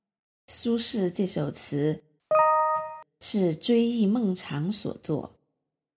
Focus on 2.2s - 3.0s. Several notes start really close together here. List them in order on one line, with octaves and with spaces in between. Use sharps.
D#5 D#6 A#5